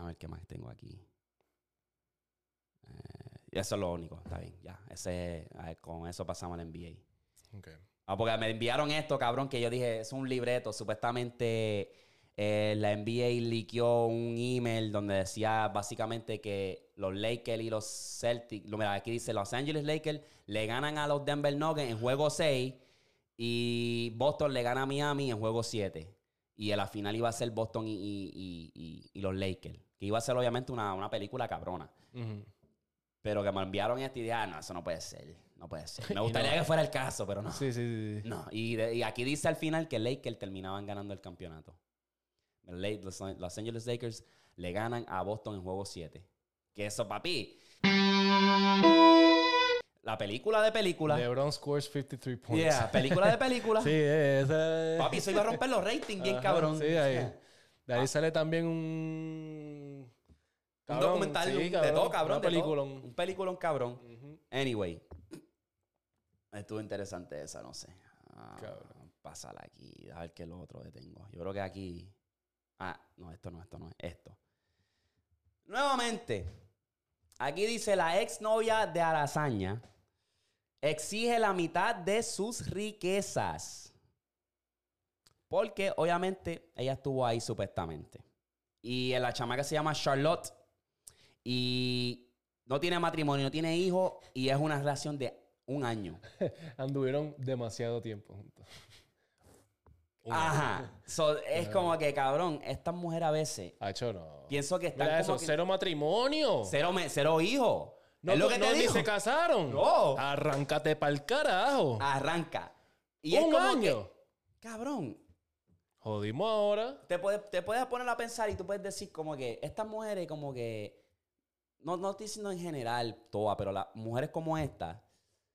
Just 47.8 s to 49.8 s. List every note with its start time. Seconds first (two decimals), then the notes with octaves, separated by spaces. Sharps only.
47.85 G3
48.84 E4 B4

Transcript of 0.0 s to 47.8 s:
A ver qué más tengo aquí. Eh, eso es lo único, está bien, ya. Ese, ver, con eso pasamos al NBA. Ok. Ah, porque me enviaron esto, cabrón, que yo dije, es un libreto. Supuestamente Eh, la NBA liqueó un email donde decía básicamente que los Lakers y los Celtics, lo- mira, aquí dice Los Angeles Lakers le ganan a los Denver Nuggets en juego 6 y Boston le gana a Miami en juego 7. Y en la final iba a ser Boston y, y- y- y- y los Lakers. Que iba a ser obviamente una, una película cabrona. Ujú. Pero que me enviaron esta idea, "Ah, no, eso no puede ser. No puede ser. Me gustaría no. que fuera el caso, pero no. Sí, sí, sí. No, y, de- y aquí dice al final que Lakers terminaban ganando el campeonato. Los, Los Angeles Lakers le ganan a Boston en juego 7. Que eso, papi,